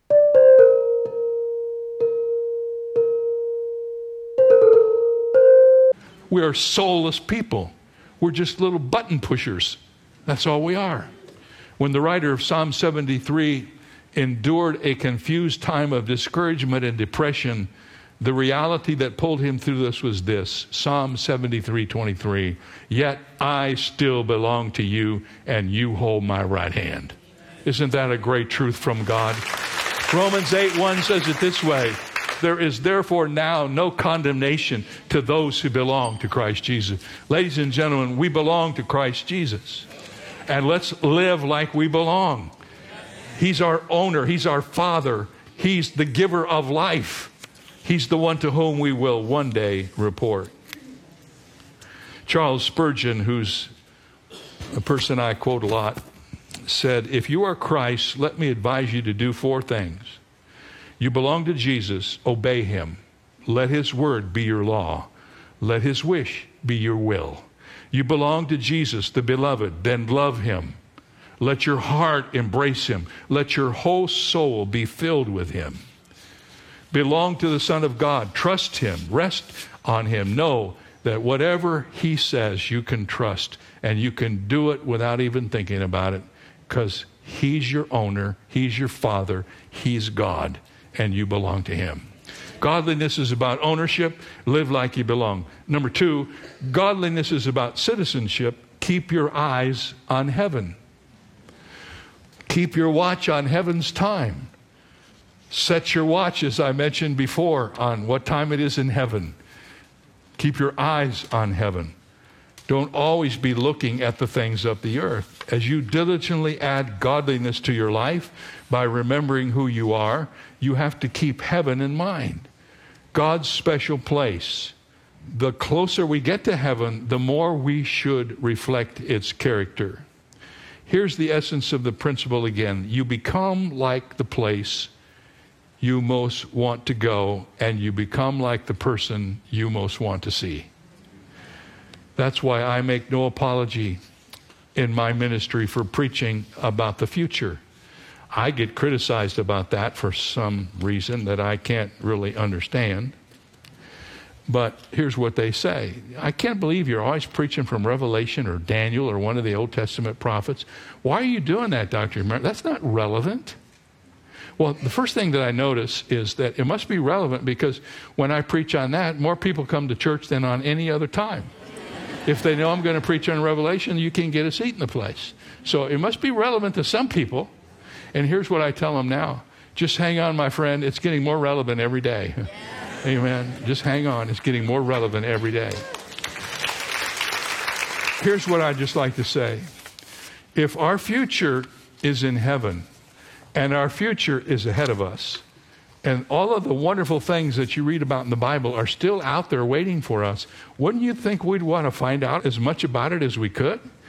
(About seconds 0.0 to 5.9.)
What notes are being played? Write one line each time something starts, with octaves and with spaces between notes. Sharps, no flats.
D5
C5
A#4
A#4
A#4
A#4
C5
A#4
A4
A#4
C5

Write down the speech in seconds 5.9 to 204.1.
We are soulless people. We're just little button pushers. That's all we are. When the writer of Psalm 73 endured a confused time of discouragement and depression, the reality that pulled him through this was this Psalm 73 23. Yet I still belong to you, and you hold my right hand. Isn't that a great truth from God? Romans 8 1 says it this way There is therefore now no condemnation to those who belong to Christ Jesus. Ladies and gentlemen, we belong to Christ Jesus. And let's live like we belong. He's our owner, He's our Father, He's the giver of life. He's the one to whom we will one day report. Charles Spurgeon, who's a person I quote a lot, said, If you are Christ, let me advise you to do four things. You belong to Jesus, obey him. Let his word be your law. Let his wish be your will. You belong to Jesus, the beloved, then love him. Let your heart embrace him. Let your whole soul be filled with him. Belong to the Son of God. Trust him. Rest on him. Know that whatever he says, you can trust and you can do it without even thinking about it because He's your owner, He's your Father, He's God, and you belong to Him. Godliness is about ownership, live like you belong. Number two, godliness is about citizenship, keep your eyes on heaven. Keep your watch on heaven's time. Set your watch, as I mentioned before, on what time it is in heaven. Keep your eyes on heaven. Don't always be looking at the things of the earth. As you diligently add godliness to your life by remembering who you are, you have to keep heaven in mind. God's special place. The closer we get to heaven, the more we should reflect its character. Here's the essence of the principle again you become like the place you most want to go, and you become like the person you most want to see. That's why I make no apology in my ministry for preaching about the future. I get criticized about that for some reason that I can't really understand. But here's what they say I can't believe you're always preaching from Revelation or Daniel or one of the Old Testament prophets. Why are you doing that, Dr. That's not relevant. Well, the first thing that I notice is that it must be relevant because when I preach on that, more people come to church than on any other time. If they know I'm going to preach on Revelation, you can get a seat in the place. So it must be relevant to some people. And here's what I tell them now just hang on, my friend. It's getting more relevant every day. Amen. Just hang on. It's getting more relevant every day. Here's what I'd just like to say if our future is in heaven, and our future is ahead of us. And all of the wonderful things that you read about in the Bible are still out there waiting for us. Wouldn't you think we'd want to find out as much about it as we could?